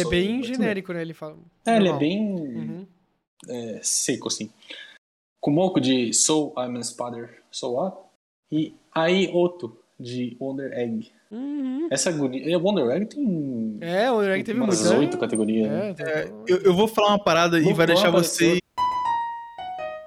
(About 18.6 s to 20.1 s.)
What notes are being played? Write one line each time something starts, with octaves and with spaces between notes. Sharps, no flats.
B5
B5
A#5
F#5
D#5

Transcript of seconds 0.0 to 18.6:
ele é bem muito- genérico, né? Ele fala. É, ele é normal. bem Uhum. é, seco, assim. Kumoko de Soul I'm a Father Soul A. E Ai Oto de Wonder Egg. Uhum. Essa guria. Wonder Egg tem. É, o Drag teve umas oito categorias. né? É, tá- Eu, eu vou falar uma parada e vai deixar vocês.